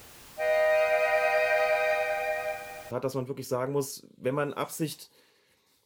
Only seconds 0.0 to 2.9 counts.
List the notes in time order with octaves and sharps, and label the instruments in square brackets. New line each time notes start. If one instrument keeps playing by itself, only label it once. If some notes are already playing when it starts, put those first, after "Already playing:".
[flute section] B4 D#5 F5 G5